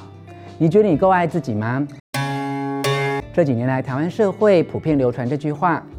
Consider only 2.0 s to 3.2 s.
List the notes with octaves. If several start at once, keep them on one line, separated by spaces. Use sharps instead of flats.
C#3
C#3